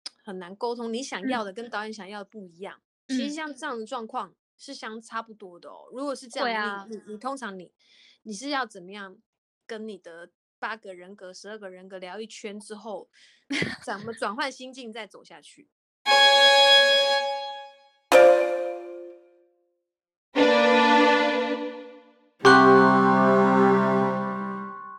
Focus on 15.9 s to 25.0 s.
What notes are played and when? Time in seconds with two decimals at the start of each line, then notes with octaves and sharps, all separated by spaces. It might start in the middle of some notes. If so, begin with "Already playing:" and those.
16.07 C#5 G#5
18.12 F4 C5 D5
20.37 A#3 D4 B4
22.45 C3 G3 G4 F#5 C6 C#6 F#6